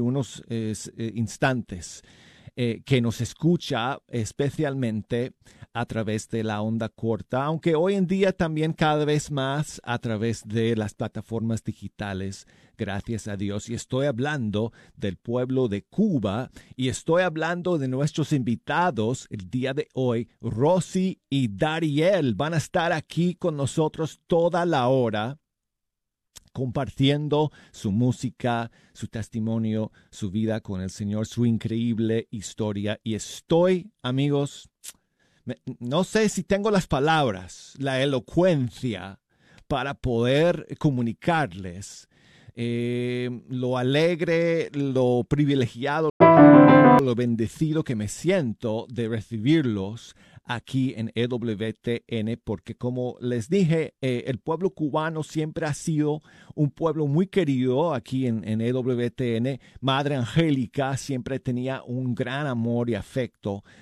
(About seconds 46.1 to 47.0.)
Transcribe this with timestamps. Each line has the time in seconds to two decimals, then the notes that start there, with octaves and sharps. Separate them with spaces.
46.20 E3 E4
46.37 D3 D4
46.53 C4
46.68 C4
46.84 B3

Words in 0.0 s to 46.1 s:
unos instantes. Eh, que nos escucha especialmente a través de la onda corta, aunque hoy en día también cada vez más a través de las plataformas digitales, gracias a Dios. Y estoy hablando del pueblo de Cuba y estoy hablando de nuestros invitados el día de hoy, Rosy y Dariel. Van a estar aquí con nosotros toda la hora compartiendo su música, su testimonio, su vida con el Señor, su increíble historia. Y estoy, amigos, no sé si tengo las palabras, la elocuencia para poder comunicarles eh, lo alegre, lo privilegiado,